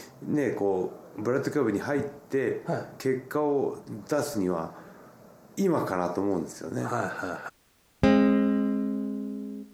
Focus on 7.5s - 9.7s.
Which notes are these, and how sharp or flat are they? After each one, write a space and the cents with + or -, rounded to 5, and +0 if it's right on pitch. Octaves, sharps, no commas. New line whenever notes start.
G#3 +0 C4 +35